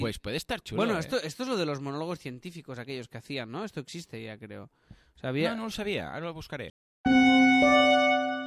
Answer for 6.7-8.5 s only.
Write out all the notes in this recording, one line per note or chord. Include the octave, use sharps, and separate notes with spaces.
C4 F#5
D5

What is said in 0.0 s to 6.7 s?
Pues puede estar chulo. bueno, ¿eh? esto, esto es lo de los monólogos científicos, aquellos que hacían, ¿no? Esto existe ya, creo. O sea, había... No, no lo sabía, ahora lo buscaré.